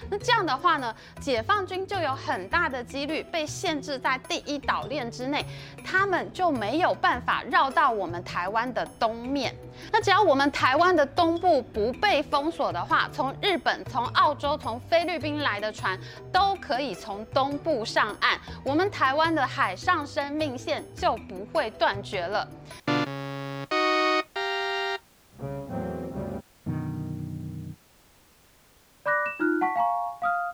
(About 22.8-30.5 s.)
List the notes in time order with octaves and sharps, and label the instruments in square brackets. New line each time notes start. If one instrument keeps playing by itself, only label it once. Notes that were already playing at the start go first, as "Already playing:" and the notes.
[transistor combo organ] B2 D3 D4 F4
C#3
D#4 F#4 D#5 C#6
G4 F5 A#5
[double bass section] C2 C#3
E2 A2 F#3 A#3 C4
G1 D2 C#3 G3
[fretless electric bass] F#2 B2 D3 D#3
[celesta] D5 B5 D6 F#6 A#6
E7
D#4 F4 F6 F#6
F#5 A5 C#6 B6
F5 G#5 A#5 C#6
F5 D#6 F6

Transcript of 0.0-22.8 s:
那这样的话呢，解放军就有很大的几率被限制在第一岛链之内。他们就没有办法绕到我们台湾的东面。那只要我们台湾的东部不被封锁的话，从日本、从澳洲、从菲律宾来的船都可以从东部上岸，我们台湾的海上生命线就不会断绝了。